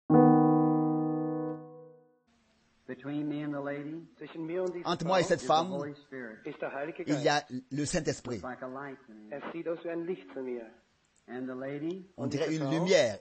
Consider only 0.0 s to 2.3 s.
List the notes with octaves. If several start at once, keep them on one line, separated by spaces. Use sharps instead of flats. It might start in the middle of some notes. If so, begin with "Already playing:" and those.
D#3 B3